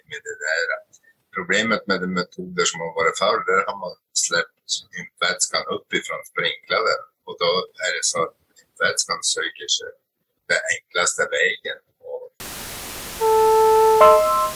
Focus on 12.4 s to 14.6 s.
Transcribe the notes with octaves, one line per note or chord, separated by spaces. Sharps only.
A4
D#5 C6 E6